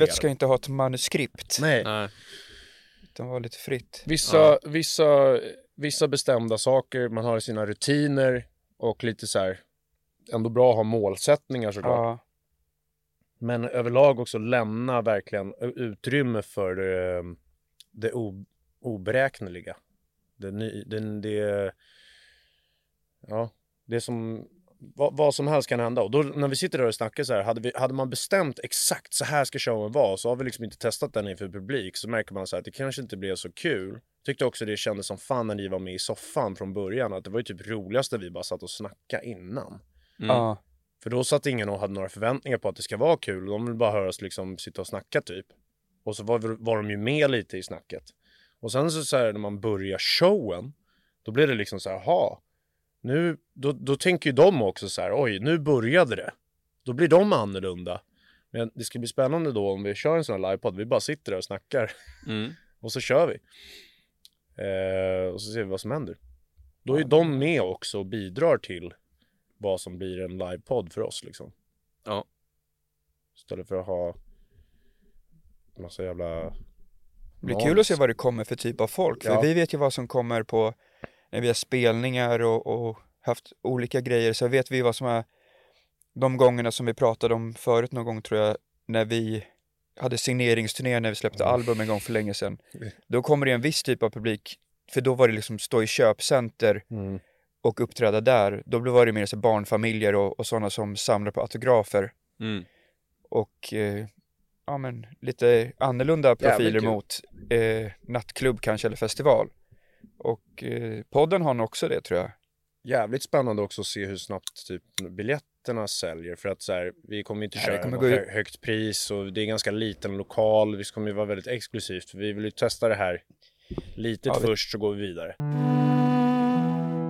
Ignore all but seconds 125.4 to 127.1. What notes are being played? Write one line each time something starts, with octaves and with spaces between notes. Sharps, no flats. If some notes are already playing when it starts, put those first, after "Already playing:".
Already playing: D3
B3
E3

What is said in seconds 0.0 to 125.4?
Livet ska inte ha ett manuskript. Nej. Nej. Utan vara lite fritt. Vissa, vissa, vissa bestämda saker, man har sina rutiner och lite så här, ändå bra att ha målsättningar såklart. Ja. Men överlag också lämna verkligen utrymme för det, det o, oberäkneliga. Det, det, det, ja, det som, vad, vad som helst kan hända. Och då när vi sitter där och snackar så här, hade, vi, hade man bestämt exakt så här ska showen vara, så har vi liksom inte testat den inför publik, så märker man så här att det kanske inte blev så kul. Tyckte också det kändes som fan när ni var med i soffan från början, att det var ju typ roligaste vi bara satt och snackade innan. Ja. För då satt ingen och hade några förväntningar på att det ska vara kul. De vill bara höra oss liksom sitta och snacka typ. Och så var, var de ju med lite i snacket. Och sen så, så här, när man börjar showen, då blir det liksom så här, ha. Nu, då, då tänker ju de också så här, oj, nu började det. Då blir de annorlunda. Men det ska bli spännande då om vi kör en sån här livepodd. Vi bara sitter där och snackar. Mm. Och så kör vi. Eh, och så ser vi vad som händer. Då är ju de med också och bidrar till vad som blir en livepodd för oss liksom. Ja. Istället för att ha massa jävla... Det blir kul att se vad det kommer för typ av folk. För Ja. vi vet ju vad som kommer på när vi har spelningar och, och haft olika grejer. Så vet vi vad som är de gångerna som vi pratade om förut någon gång tror jag, när vi hade signeringsturné när vi släppte album en gång för länge sedan. Då kommer det en viss typ av publik, för då var det liksom stå i köpcenter Mm. Och uppträda där. Då var det mer så barnfamiljer och, och sådana som samlar på autografer. Mm. och eh, ja, men lite annorlunda profiler mot eh, nattklubb kanske eller festival. Och eh, podden har nog också det tror jag. Jävligt spännande också att se hur snabbt typ biljetterna säljer. För att så här, vi kommer ju inte köra något hö- högt pris och det är ganska liten lokal. Vi kommer ju vara väldigt exklusivt. För vi vill ju testa det här litet Ja, vi- först så går vi vidare.